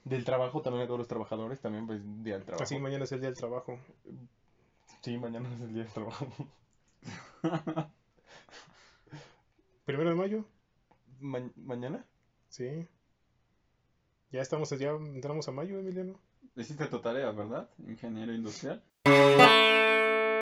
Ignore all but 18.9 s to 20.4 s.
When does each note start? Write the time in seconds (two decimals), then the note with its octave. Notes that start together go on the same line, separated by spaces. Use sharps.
19.06 C#3
19.39 B3
19.43 A3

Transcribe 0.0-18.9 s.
Del trabajo también a todos los trabajadores, también pues día del trabajo. Así mañana es el día del trabajo. Sí, mañana es el día del trabajo. Primero de mayo, Ma- ¿Mañana? sí. Ya estamos, ya entramos a mayo, Emiliano. Hiciste tu tarea, ¿verdad? Ingeniero industrial.